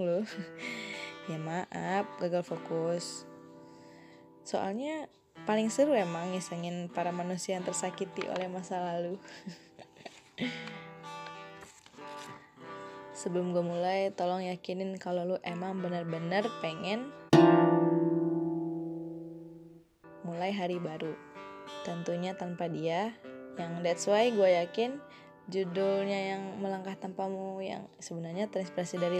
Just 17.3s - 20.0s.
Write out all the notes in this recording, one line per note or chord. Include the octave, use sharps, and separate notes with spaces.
E3 F3 D4 A#5